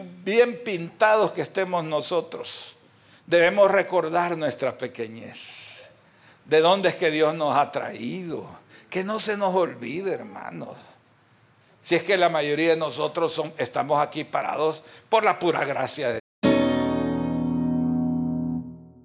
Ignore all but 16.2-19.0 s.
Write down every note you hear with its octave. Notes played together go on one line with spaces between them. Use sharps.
E2 B2 C#4 D#4 A4